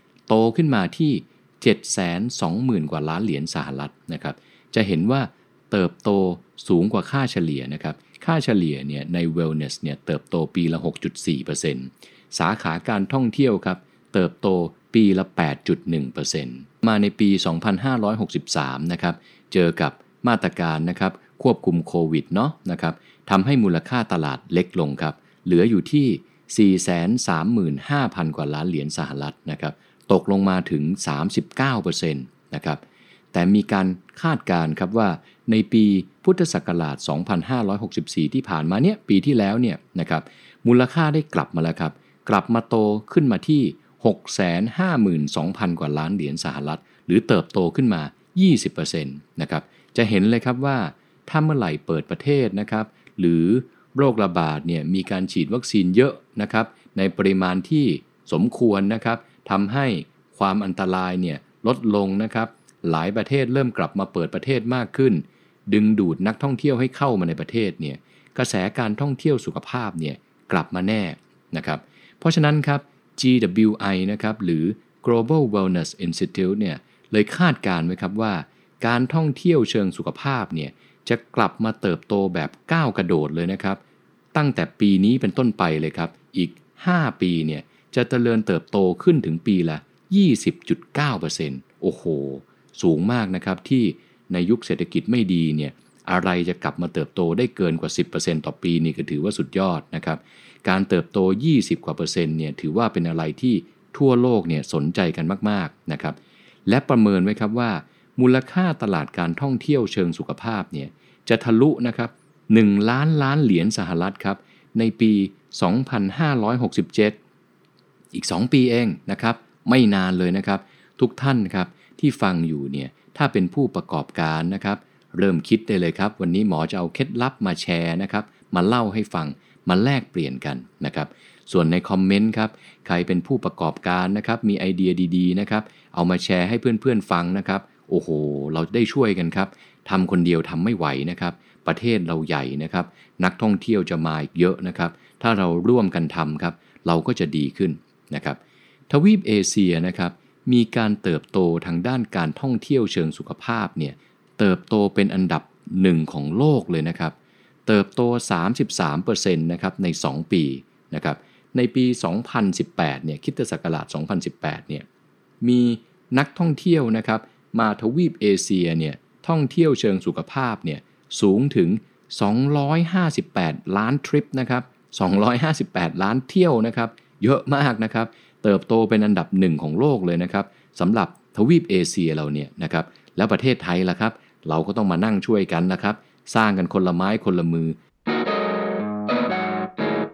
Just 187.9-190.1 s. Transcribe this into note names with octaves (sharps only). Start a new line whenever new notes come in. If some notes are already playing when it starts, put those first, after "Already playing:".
A#3 D#4 F4 F#4 G#4 A#4
F#3 G#3 A4 A#4 D#5
G#2
A2 A#3 B3 B4 D5 D#5
G#2 F#3 F#5
A2 D#3 F#3 G#3 A#3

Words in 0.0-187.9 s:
โตขึ้นมาที่ 720,000 กว่าล้านเหรียญสหรัฐนะครับ จะเห็นว่าเติบโต สูงกว่าค่าเฉลี่ยนะครับ ค่าเฉลี่ยเนี่ยใน wellness เนี่ยเติบโตปีละ 6.4%สาขาการท่องเที่ยวครับ เติบโตปีละ 8.1%มาในปี 2563 นะครับ เจอกับมาตรการนะครับควบคุมโควิดเนาะนะครับทำให้มูลค่าตลาดเล็กลงครับเหลืออยู่ที่ 435,000 กว่าล้านเหรียญสหรัฐนะครับ ตกลงมาถึง 39%นะครับ แต่มีการคาดการณ์ครับว่าในปีพุทธศักราช 2564 ที่ผ่านมาเนี่ยปีที่แล้วเนี่ยนะครับ มูลค่าได้กลับมาแล้วครับกลับมาโตขึ้นมาที่ 652,000 กว่าล้านเหรียญสหรัฐ หรือเติบโตขึ้นมา 20%นะครับ จะเห็นเลยครับว่าถ้าเมื่อไหร่เปิดประเทศนะครับหรือโรคระบาดเนี่ยมีการฉีดวัคซีนเยอะนะครับ ในปริมาณที่สมควรนะครับทำให้ความอันตรายเนี่ยลดลงนะครับหลายประเทศเริ่มกลับมาเปิดประเทศมากขึ้นดึงดูดนักท่องเที่ยวให้เข้ามาในประเทศเนี่ยกระแสการท่องเที่ยวสุขภาพเนี่ยกลับมาแน่นะครับเพราะฉะนั้นครับ GWI นะครับหรือ Global Wellness Institute เนี่ย เลยคาดการไว้ครับว่าการท่องเที่ยวเชิงสุขภาพเนี่ยจะกลับมาเติบโตแบบก้าวกระโดดเลยนะครับตั้งแต่ปีนี้เป็นต้นไปเลยครับ อีก 5 ปีเนี่ย จะเจริญเติบโตขึ้นถึงปีละ 20.9%โอ้โห สูงมากนะครับที่ในยุคเศรษฐกิจไม่ดีเนี่ย อะไรจะกลับมาเติบโตได้เกินกว่า 10%ต่อปีนี่ก็ถือว่าสุดยอดนะครับ การเติบโต 20 กว่าเปอร์เซ็นต์เนี่ยถือว่าเป็นอะไรที่ ทั่วโลกเนี่ยสนใจกันมากๆนะครับและประเมินไว้ครับว่ามูลค่าตลาดการท่องเที่ยวเชิงสุขภาพเนี่ยจะทะลุนะครับ 1ล้านล้านเหรียญสหรัฐครับ ในปี 2567 อีก 2 ปีเองนะครับ ไม่นานเลยนะครับทุกท่านครับที่ฟังอยู่เนี่ยถ้าเป็นผู้ประกอบการนะครับเริ่มคิดได้เลยครับ วันนี้หมอจะเอาเคล็ดลับมาแชร์นะครับ มาเล่าให้ฟังมาแลกเปลี่ยนกันนะครับส่วนในคอมเมนต์ครับใครเป็นผู้ประกอบการนะครับมีไอเดียดีๆนะครับเอามาแชร์ให้เพื่อนๆฟังนะครับ โอ้โหเราได้ช่วยกันครับทำคนเดียวทำไม่ไหวนะครับประเทศเราใหญ่นะครับนักท่องเที่ยวจะมาเยอะนะครับถ้าเราร่วมกันทำครับเราก็จะดีขึ้นนะครับทวีปเอเชียนะครับมีการเติบโตทางด้านการท่องเที่ยวเชิงสุขภาพเนี่ยเติบโตเป็นอันดับหนึ่งของโลกเลยนะครับเติบโต 33%นะครับใน 2 ปี นะครับในปี 2018 เนี่ย คิดศักราช 2018 เนี่ย มีนักท่องเที่ยวนะครับมาทวีปเอเชียเนี่ยท่องเที่ยวเชิงสุขภาพเนี่ยสูงถึง 258 ล้านทริปนะครับ 258 ล้านเที่ยวนะครับ เยอะมากนะครับเติบโตเป็นอันดับหนึ่งของโลกเลยนะครับสำหรับทวีปเอเชียเราเนี่ยนะครับแล้วประเทศไทยล่ะครับเราก็ต้องมานั่งช่วยกันนะครับสร้างกันคนละไม้คนละมือ